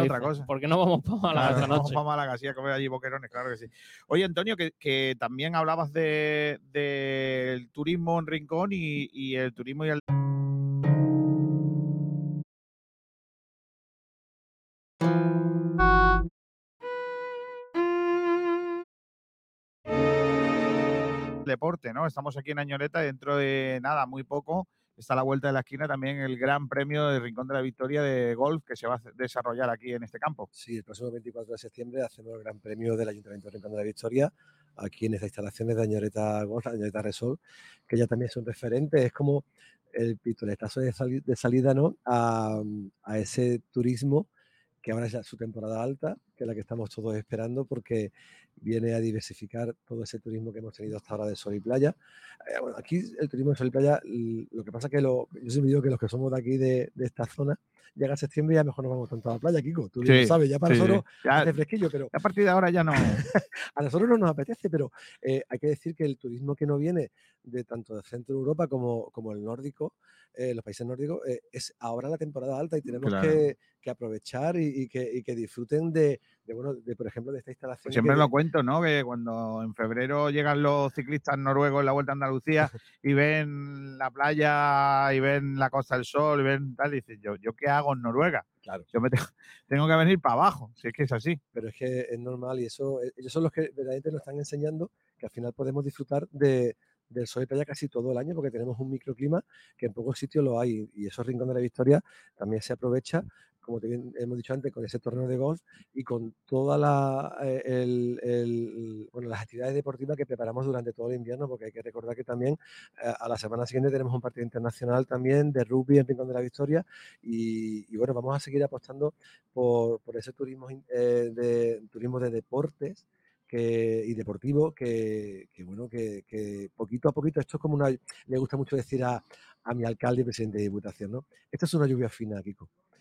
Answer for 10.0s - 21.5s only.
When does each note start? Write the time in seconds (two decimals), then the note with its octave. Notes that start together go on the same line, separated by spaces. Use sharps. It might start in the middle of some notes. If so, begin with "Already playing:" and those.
10.08 C#3
10.83 D3 F3 G#3 D#4
15.01 E3 F3
15.79 G1 F#4
16.83 B4
17.74 F4
19.89 D#2 C#3 D#4 A4 D#5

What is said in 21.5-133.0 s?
deporte, ¿no? Estamos aquí en Añoreta, dentro de nada, muy poco, está a la vuelta de la esquina también el Gran Premio de Rincón de la Victoria de golf que se va a desarrollar aquí en este campo. Sí, el próximo 24 de septiembre hacemos el Gran Premio del Ayuntamiento de Rincón de la Victoria aquí en estas instalaciones de Añoreta Golf, Añoreta Resol, que ya también es un referente, es como el pistoletazo de, de salida ¿no? a, a ese turismo que ahora es su temporada alta, que la que estamos todos esperando, porque viene a diversificar todo ese turismo que hemos tenido hasta ahora de sol y playa. Eh, bueno, aquí el turismo de sol y playa, lo que pasa es que lo, yo siempre digo que los que somos de aquí, de, de esta zona, llega septiembre y ya mejor no vamos tanto a la playa, Kiko. Tú lo sabes, ya para nosotros hace fresquillo, pero. A partir de ahora ya no. a nosotros no nos apetece, pero eh, hay que decir que el turismo que no viene de tanto de centro de Europa como, como el nórdico, eh, los países nórdicos, es ahora la temporada alta y tenemos que, que, aprovechar y, que, y, que, disfruten de, de, bueno, de, por ejemplo, de esta instalación. siempre lo cuento, ¿no? Que cuando en febrero llegan los ciclistas noruegos en la Vuelta a Andalucía y ven la playa y ven la Costa del Sol y ven tal, y dicen, yo, ¿yo qué hago en Noruega? Claro. Yo me tengo, que venir para abajo, si es que es así. Pero es que es normal y eso, eh, ellos son los que verdaderamente nos están enseñando que al final podemos disfrutar de, del sol y playa casi todo el año porque tenemos un microclima que en pocos sitios lo hay y esos rincones de la Victoria también se aprovecha como te hemos dicho antes, con ese torneo de golf y con todas eh, las actividades deportivas que preparamos durante todo el invierno, porque hay que recordar que también eh, a la semana siguiente tenemos un partido internacional también de rugby en Rincón de la Victoria y, bueno, vamos a seguir apostando por, ese turismo, eh, de, turismo de deportes. Y deportivo que, bueno que, poquito a poquito esto es como una le gusta mucho decir a, mi alcalde y presidente de diputación no esto es una lluvia fina Kiko